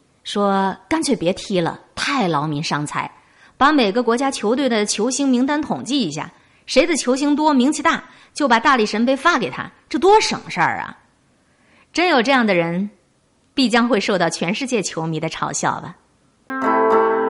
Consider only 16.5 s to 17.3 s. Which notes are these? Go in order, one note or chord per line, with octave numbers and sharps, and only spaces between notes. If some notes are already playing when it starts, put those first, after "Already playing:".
Already playing: C4
C3 A3 E4
C3 A3 E4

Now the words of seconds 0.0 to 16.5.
说干脆别踢了，太劳民伤财，把每个国家球队的球星名单统计一下，谁的球星多、名气大，就把大力神杯发给他，这多省事儿啊！真有这样的人，必将会受到全世界球迷的嘲笑吧。